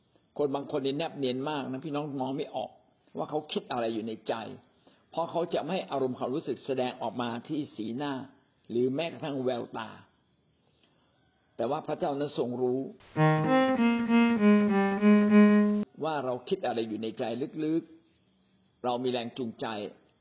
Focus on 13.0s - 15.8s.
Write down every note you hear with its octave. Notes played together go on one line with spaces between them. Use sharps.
D#3
C4
A#3
A#3
G#3
G3
G#3
G#3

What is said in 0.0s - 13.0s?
คนบางคนเนี่ยแนบเนียนมากนะพี่น้องมองไม่ออกว่าเขาคิดอะไรอยู่ในใจเพราะเขาจะไม่อารมณ์ความรู้สึกแสดงออกมาที่สีหน้าหรือแม้กระทั่งแววตาแต่ว่าพระเจ้านั้นทรงรู้